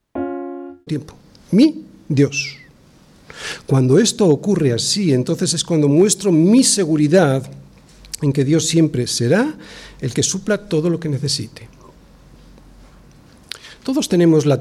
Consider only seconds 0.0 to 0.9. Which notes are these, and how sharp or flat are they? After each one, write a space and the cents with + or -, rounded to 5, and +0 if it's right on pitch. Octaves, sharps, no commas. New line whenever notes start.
C#4 +0 F4 +15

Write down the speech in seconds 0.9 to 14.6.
tiempo. Mi Dios. Cuando esto ocurre así, entonces es cuando muestro mi seguridad en que Dios siempre será el que supla todo lo que necesite. Todos tenemos la